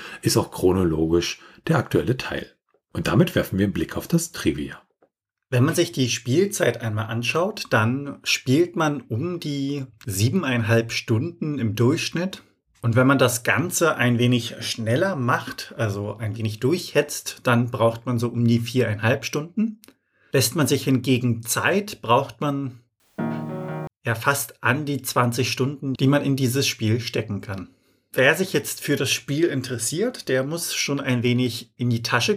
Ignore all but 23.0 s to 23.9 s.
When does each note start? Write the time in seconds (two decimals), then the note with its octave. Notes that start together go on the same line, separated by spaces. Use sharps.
23.18 A#1 D#3
23.49 F#3
23.68 D#3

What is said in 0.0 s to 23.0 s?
ist auch chronologisch der aktuelle Teil. Und damit werfen wir einen Blick auf das Trivia. Wenn man sich die Spielzeit einmal anschaut, dann spielt man um die siebeneinhalb Stunden im Durchschnitt. Und wenn man das Ganze ein wenig schneller macht, also ein wenig durchhetzt, dann braucht man so um die viereinhalb Stunden. Lässt man sich hingegen Zeit, braucht man